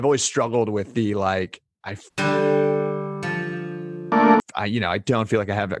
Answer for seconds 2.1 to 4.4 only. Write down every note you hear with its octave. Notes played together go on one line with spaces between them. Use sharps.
D3 G3 G5
F3
A3 A#3 D4